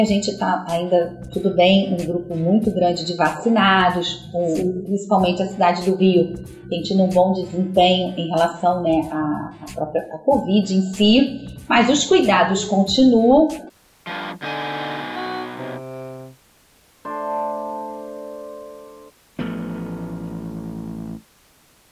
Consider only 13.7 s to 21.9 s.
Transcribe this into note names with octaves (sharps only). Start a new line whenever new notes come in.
G2 A#2 F3
B2 D3 D#4 G#5
F#4
C3
A3 D4 C5 D5
A1 F3 A3 B3